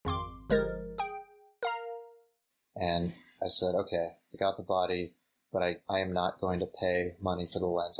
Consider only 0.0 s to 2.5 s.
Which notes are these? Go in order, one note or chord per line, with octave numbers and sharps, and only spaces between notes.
G#1 F2 C6 D6
G1 F3 G#3 A#4 A6
G#4 G5
A#4 F5 A#5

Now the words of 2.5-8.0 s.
and I said, okay, I got the body. But I, I am not going to pay money for the lens.